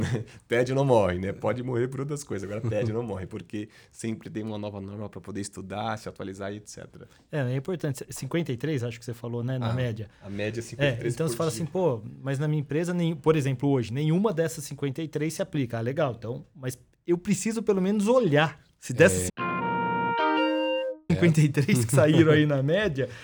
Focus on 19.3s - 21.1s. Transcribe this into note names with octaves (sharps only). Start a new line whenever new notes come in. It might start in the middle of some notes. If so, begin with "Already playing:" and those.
B1 F2 F4
A#4
D#4 G4
C5 A#5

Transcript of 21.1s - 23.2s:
53 que saíram aí na média,